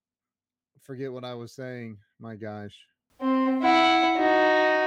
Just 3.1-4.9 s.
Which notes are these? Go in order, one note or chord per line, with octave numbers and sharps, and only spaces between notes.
C4
E4 F#5
D#4 F#4